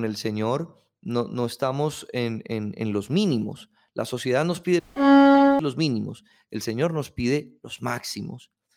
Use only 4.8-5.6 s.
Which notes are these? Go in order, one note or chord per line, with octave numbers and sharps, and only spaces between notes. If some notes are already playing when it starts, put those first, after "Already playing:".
C#4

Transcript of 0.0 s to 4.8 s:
el Señor no, estamos en, en los mínimos. La sociedad nos pide